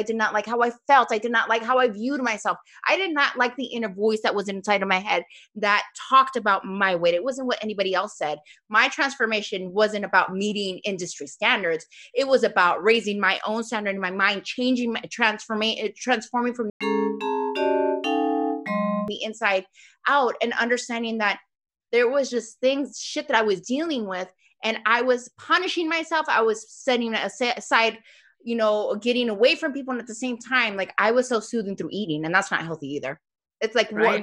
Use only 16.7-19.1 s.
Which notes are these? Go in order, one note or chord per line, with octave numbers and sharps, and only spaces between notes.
G#3 C#4 G#4 A4 A#5 C#6
C4 G#4 A5 A#5
C#4 F#4 G4 D5 D#5 A5
C#4 D#4 A4 F5 G5 G#5
F#3 G#3 D#5 C6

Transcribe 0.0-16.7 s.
I did not like how I felt. I did not like how I viewed myself. I did not like the inner voice that was inside of my head that talked about my weight. It wasn't what anybody else said. My transformation wasn't about meeting industry standards. It was about raising my own standard in my mind, changing, my, transforming, transforming from